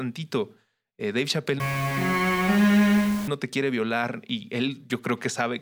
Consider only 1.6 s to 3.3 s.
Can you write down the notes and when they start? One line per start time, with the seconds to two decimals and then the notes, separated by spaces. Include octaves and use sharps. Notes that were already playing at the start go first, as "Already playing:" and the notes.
Already playing: C#3
1.97 F#3
2.48 G#3